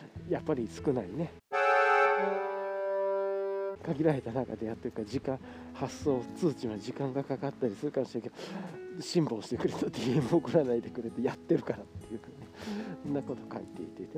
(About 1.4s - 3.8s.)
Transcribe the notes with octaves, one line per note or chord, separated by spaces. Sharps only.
G#4 A4 C#5 F#5 G5 A5
G3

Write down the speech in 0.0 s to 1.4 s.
やっぱり少ないね。